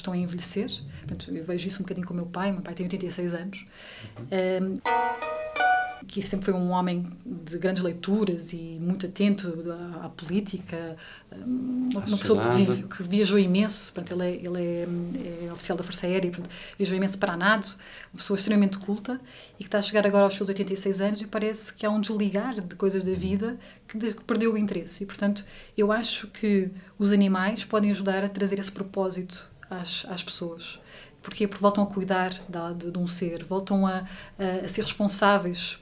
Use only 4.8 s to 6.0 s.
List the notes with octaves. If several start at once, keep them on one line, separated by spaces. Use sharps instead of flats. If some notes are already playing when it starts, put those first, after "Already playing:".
A#3 B3 B5
D#5
D5 F#5